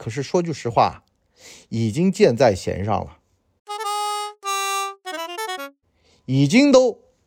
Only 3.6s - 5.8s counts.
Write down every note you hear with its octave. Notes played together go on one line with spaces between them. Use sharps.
G#4
A4
G#4
G4
F#4
D#4
E4
F4
A4
F#4
C#4